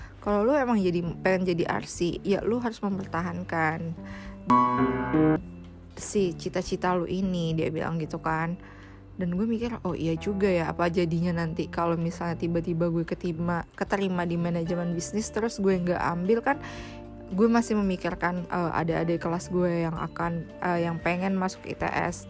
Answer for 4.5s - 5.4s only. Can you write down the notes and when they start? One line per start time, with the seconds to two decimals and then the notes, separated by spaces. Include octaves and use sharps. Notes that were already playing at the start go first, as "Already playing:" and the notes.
Already playing: B2 B5 C#6
4.78 C2
5.13 D#3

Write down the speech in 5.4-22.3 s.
si cita-cita lu ini, dia bilang gitu kan dan gue mikir oh iya juga ya apa jadinya nanti kalau misalnya tiba-tiba gue keterima keterima di manajemen bisnis terus gue nggak ambil kan gue masih memikirkan uh, ada adik kelas gue yang akan uh, yang pengen masuk ITS